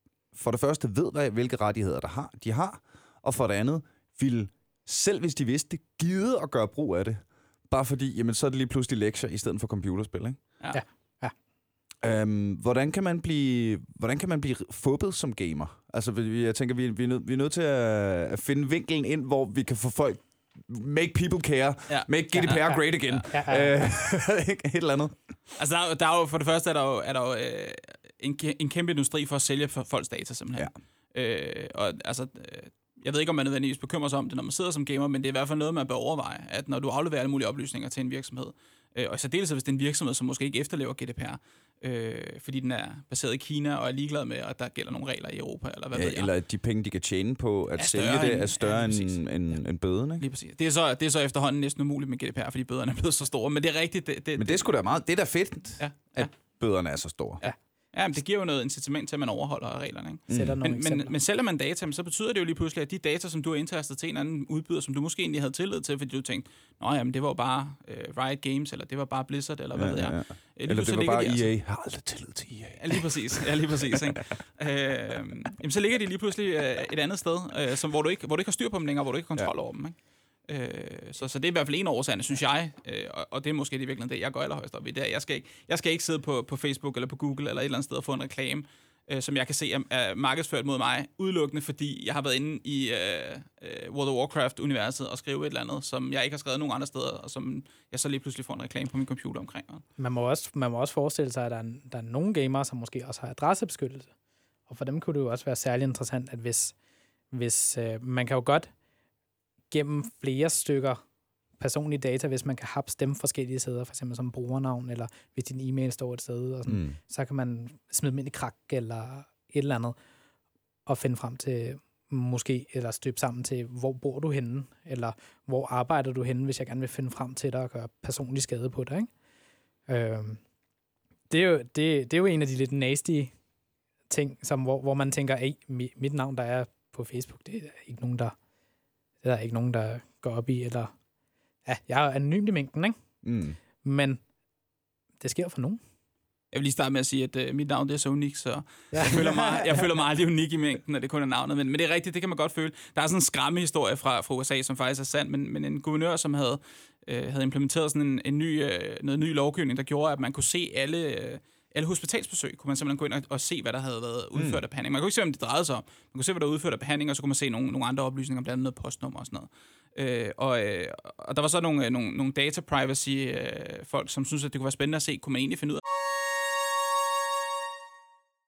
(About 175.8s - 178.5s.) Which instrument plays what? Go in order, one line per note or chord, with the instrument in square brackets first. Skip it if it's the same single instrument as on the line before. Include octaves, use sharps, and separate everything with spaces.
[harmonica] C#5 A#5 C#6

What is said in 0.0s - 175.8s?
for det første ved, hvad, hvilke rettigheder der har, de har, og for det andet vil, selv hvis de vidste det, gide at gøre brug af det. Bare fordi, jamen, så er det lige pludselig lektier i stedet for computerspil, ikke? Ja. Ja. Ja. Øhm, hvordan, kan man blive, hvordan kan man blive fubbet som gamer? Altså, vi- jeg tænker, vi, vi, er, nødt, vi er nødt til at, at finde vinkelen ind, hvor vi kan få folk... Make people care. Ja. Make GDPR Ja, ja, great again. Ja, ja, ja. Øh? Et eller andet. Altså, der, er der er jo, for det første er der jo, er der jo øh, en, en kæmpe industri for at sælge for folks data, simpelthen. Ja. Øh, og altså, øh, jeg ved ikke, om man nødvendigvis bekymrer sig om det, når man sidder som gamer, men det er i hvert fald noget, man bør overveje, at når du afleverer alle mulige oplysninger til en virksomhed, øh, og i særdeleshed, hvis det er en virksomhed, som måske ikke efterlever GDPR, øh, fordi den er baseret i Kina og er ligeglad med, at der gælder nogle regler i Europa, eller hvad Ja, ved jeg. eller at de penge, de kan tjene på at sælge det, end- er større ja, end, end, end, end bøden, ikke? Lige præcis. Det er, så, det er så efterhånden næsten umuligt med GDPR, fordi bøderne er blevet så store. Men det er rigtigt. Det, det, Men det er sgu da meget... Det er da fedt, Ja, ja. at bøderne er så store. Ja. Ja, men det giver jo noget incitament til, at man overholder reglerne. Ikke? Nogle Men, men, eksempler. men sælger man data, så betyder det jo lige pludselig, at de data, som du har indtastet til en anden udbyder, som du måske egentlig havde tillid til, fordi du tænkte, nå jamen, det var jo bare uh, Riot Games, eller det var bare Blizzard, eller hvad Ja, ved jeg. ja, ja. Øh, lige Eller det var bare de altså- EA. Jeg har aldrig tillid til EA. Ja, lige præcis. Ja, lige præcis ikke? øh, jamen, så ligger de lige pludselig øh, et andet sted, øh, som, hvor, du ikke, hvor du ikke har styr på dem længere, hvor du ikke har kontrol ja. over dem. Ikke? Øh, så, så det er i hvert fald en af årsagerne, synes jeg, øh, og, og det er måske i virkeligheden det, jeg går allerhøjst op i. Det er, jeg, skal ikke, jeg skal ikke sidde på, på Facebook eller på Google eller et eller andet sted og få en reklame, øh, som jeg kan se er, er markedsført mod mig, udelukkende fordi jeg har været inde i øh, øh World of Warcraft-universet og skrive et eller andet, som jeg ikke har skrevet nogen andre steder, og som jeg så lige pludselig får en reklame på min computer omkring. Man må også, man må også forestille sig, at der er, der er nogle gamere, som måske også har adressebeskyttelse. Og for dem kunne det jo også være særlig interessant, at hvis, hvis øh, man kan jo godt gennem flere stykker personlige data, hvis man kan hapse dem forskellige steder, for eksempel som brugernavn, eller hvis din e-mail står et sted, og sådan, Mm. så kan man smide dem ind i krak eller et eller andet, og finde frem til måske, eller støbe sammen til, hvor bor du henne, eller hvor arbejder du henne, hvis jeg gerne vil finde frem til dig og gøre personlig skade på dig. Ikke? Øhm, det, er jo, det, det er jo en af de lidt nasty ting, som, hvor, hvor man tænker, at mit navn, der er på Facebook, det er ikke nogen, der, det er der ikke nogen, der går op i, eller ja, jeg er anonym i mængden, ikke? Mm. Men det sker for nogen. Jeg vil lige starte med at sige, at uh, mit navn det er så unikt, så ja. jeg, føler mig, jeg føler mig aldrig unik i mængden, når det kun er navnet. Men, men det er rigtigt, det kan man godt føle. Der er sådan en skræmme historie fra, fra USA, som faktisk er sand, men, men en guvernør, som havde, øh, havde implementeret sådan en, en ny, øh, noget ny lovgivning, der gjorde, at man kunne se alle... Øh, alle hospitalsbesøg kunne man simpelthen gå ind og, og se, hvad der havde været udført mm. af behandling. Man kunne ikke se, om det drejede sig om. Man kunne se, hvad der var udført af behandling, og så kunne man se nogle, nogle andre oplysninger, blandt andet noget postnummer og sådan noget. Øh, og, øh, og der var så nogle, nogle, nogle data privacy øh, folk, som synes at det kunne være spændende at se, kunne man egentlig finde ud